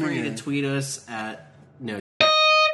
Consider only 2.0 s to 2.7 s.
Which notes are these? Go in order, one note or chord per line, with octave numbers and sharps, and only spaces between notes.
D#5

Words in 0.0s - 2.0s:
tuning in." Feel free to tweet us at no